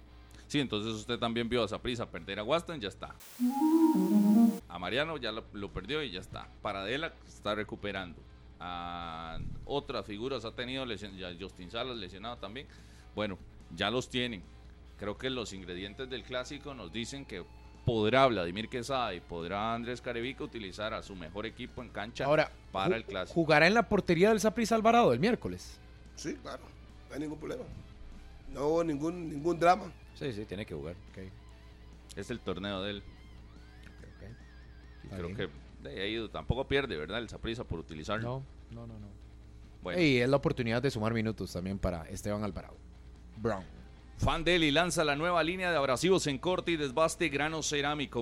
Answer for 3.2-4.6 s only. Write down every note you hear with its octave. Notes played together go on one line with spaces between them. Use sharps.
B3
C#4
D#4
E4
D#4
F#3
G#3
G#3
A#3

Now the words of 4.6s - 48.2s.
A Mariano ya lo, perdió y ya está. Paradela está recuperando. A otras figuras ha tenido lesión, ya Justin Salas lesionado también. Bueno, ya los tienen. Creo que los ingredientes del clásico nos dicen que podrá Vladimir Quesada y podrá Andrés Carevica utilizar a su mejor equipo en cancha para el clásico. ¿Jugará en la portería del Zaprisa Alvarado el miércoles? Sí, claro. No hay ningún problema. No hubo ningún, ningún drama. Sí, sí, tiene que jugar. Okay. Es el torneo de él. creo que de ahí tampoco pierde, ¿verdad? El Saprisa por utilizarlo. No, no, no, no. Y es la oportunidad de sumar minutos también para Esteban Alvarado. Brown. Fandeli lanza la nueva línea de abrasivos en corte y desbaste grano cerámico.